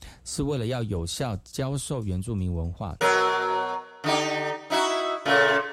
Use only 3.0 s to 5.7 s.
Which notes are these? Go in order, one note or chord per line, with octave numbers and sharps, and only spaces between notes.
B2 F#3 A#4
D3 D#4 G4
D#4 E4 F#4
A#2 C#3 A3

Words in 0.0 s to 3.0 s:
是为了要有效教授原住民文化。